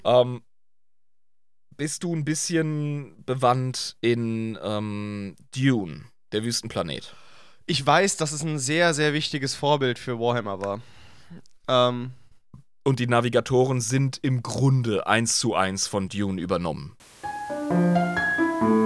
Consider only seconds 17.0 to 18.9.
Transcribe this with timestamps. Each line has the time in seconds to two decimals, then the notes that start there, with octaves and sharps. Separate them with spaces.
17.23 G#5
17.50 D4
17.70 F3
17.95 F5
18.17 G#6
18.38 E4
18.61 A2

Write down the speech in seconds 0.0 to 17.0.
Ähm, bist du ein bisschen bewandt in ähm, Dune, der Wüstenplanet? Ich weiß, dass es ein sehr, sehr wichtiges Vorbild für Warhammer war. Ähm, Und die Navigatoren sind im Grunde eins zu eins von Dune übernommen.